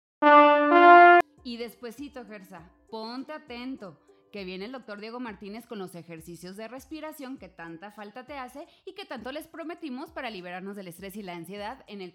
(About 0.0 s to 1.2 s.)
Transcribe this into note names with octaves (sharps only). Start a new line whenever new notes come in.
D4
F4